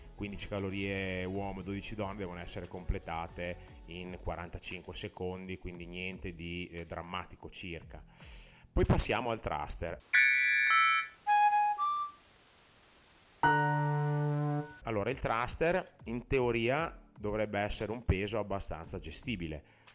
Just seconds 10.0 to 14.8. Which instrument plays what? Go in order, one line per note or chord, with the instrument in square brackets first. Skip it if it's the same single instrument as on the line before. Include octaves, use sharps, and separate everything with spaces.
[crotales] F#6 G#6 A6 B6 C#7 D7
E6 G#6
[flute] G#5
G#5
D6
[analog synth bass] D3 [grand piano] A#5 F#6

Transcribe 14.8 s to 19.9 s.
Allora, il thruster in teoria dovrebbe essere un peso abbastanza gestibile,